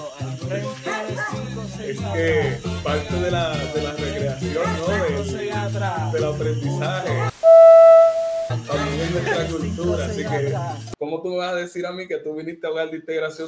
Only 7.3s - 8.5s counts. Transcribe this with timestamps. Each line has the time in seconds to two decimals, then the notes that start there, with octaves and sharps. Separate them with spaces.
7.45 E5